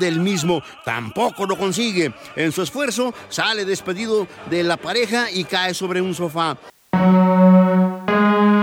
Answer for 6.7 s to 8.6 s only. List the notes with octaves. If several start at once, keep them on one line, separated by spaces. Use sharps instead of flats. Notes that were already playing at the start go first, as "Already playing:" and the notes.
F#3
G#3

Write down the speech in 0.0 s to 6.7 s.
del mismo. Tampoco lo consigue. En su esfuerzo, sale despedido de la pareja y cae sobre un sofá.